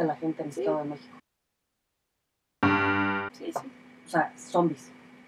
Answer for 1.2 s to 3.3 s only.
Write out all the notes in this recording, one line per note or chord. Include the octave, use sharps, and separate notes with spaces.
G2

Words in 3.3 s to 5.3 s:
Sí, sí. O sea, zombies.